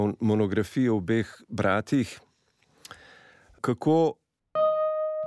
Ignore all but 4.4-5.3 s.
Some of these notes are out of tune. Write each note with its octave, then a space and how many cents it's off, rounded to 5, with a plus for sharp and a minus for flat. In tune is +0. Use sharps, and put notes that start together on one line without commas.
D#5 +0 D#6 -5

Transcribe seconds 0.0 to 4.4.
monografiji o obeh bratih, kako